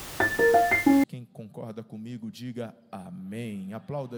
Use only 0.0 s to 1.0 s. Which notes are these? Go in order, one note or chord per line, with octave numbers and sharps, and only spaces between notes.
A6
A#4
F5
C7
C#4